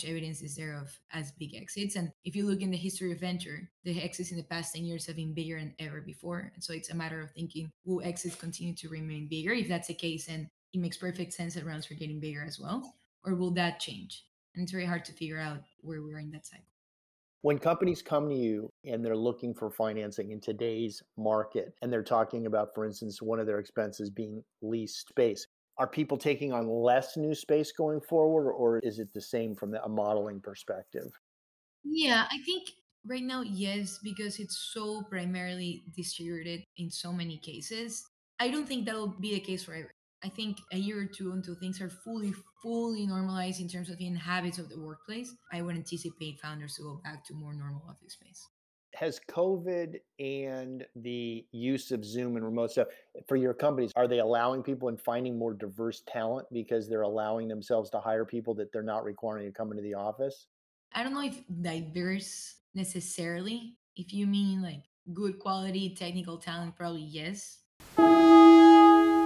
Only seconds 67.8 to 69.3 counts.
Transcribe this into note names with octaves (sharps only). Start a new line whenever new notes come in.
E4 G#4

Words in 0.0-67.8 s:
evidence is there of as big exits. And if you look in the history of venture the exits in the past 10 years have been bigger than ever before. And so it's a matter of thinking will exits continue to remain bigger? If that's the case and it makes perfect sense that rounds are getting bigger as well or will that change? And it's very hard to figure out where we're in that cycle. When companies come to you and they're looking for financing in today's market and they're talking about for instance one of their expenses being lease space are people taking on less new space going forward or is it the same from a modeling perspective? Yeah i think right now yes because it's so primarily distributed in so many cases. I don't think that'll be the case forever. I think a year or two until things are fully fully normalized in terms of the habits of the workplace i would anticipate founders to go back to more normal office space Has COVID and the use of Zoom and remote stuff for your companies, are they allowing people and finding more diverse talent because they're allowing themselves to hire people that they're not requiring to come into the office? I don't know if diverse necessarily. If you mean like good quality technical talent, probably yes.